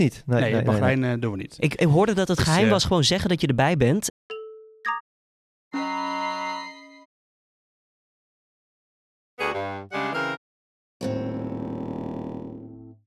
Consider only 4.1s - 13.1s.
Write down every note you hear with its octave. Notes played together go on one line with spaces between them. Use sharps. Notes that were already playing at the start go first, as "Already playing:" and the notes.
A4 F7
A#5 D6 D#6 G#6 A#6
F#3 C#4 D#5 A#5 B5 C7
D2 B3 D4 F#4 G#4
G2
C#3 G3 G#3 D4 F#5
C#3 E3 C4 A#4
D#1 A2 C4 C#5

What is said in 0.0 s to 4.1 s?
niet. Nee, Nee, nee, nee, Bahrein eh, doen we niet. Ik, ik hoorde dat het Dus, geheim eh, was gewoon zeggen dat je erbij bent.